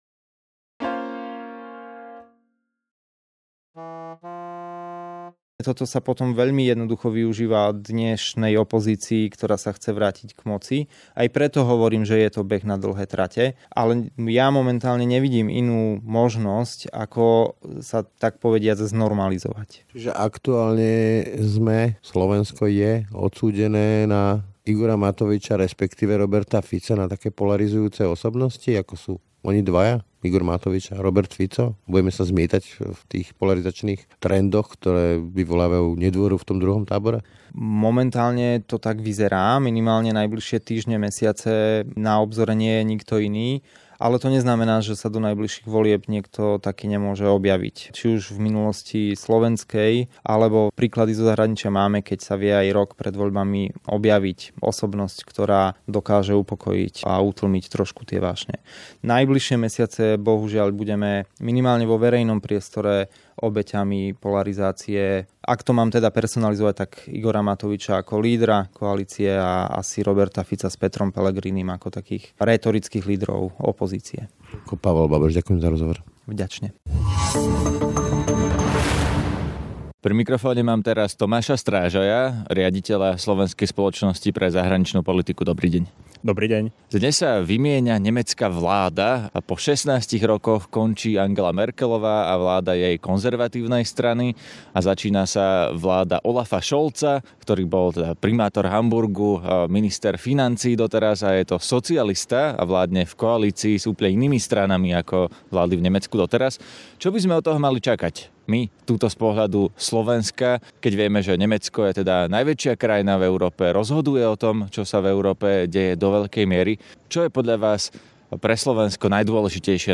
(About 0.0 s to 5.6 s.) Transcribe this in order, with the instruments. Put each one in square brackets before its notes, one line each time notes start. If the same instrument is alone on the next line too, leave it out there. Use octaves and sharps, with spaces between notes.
[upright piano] A#3 C#4 F4 C5
[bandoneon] E3
F3